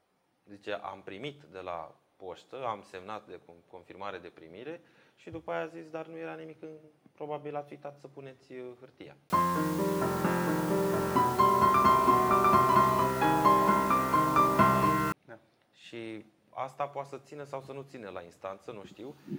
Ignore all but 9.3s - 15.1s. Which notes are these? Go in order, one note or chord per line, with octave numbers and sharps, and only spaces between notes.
F2 C6
D#3
G3
F1
F2
D#3
G3
F1
B2 B5
G3 C6
C2 C6
D6
C2 C6
B2 C6
G3 D6
D6
C2 C6
B5
C2 C6
C3 B5
D#3 G#5
G3 C6
C2 C6
C3 D6
D#3 C6
G3 D6
C2 C6
D#3 C6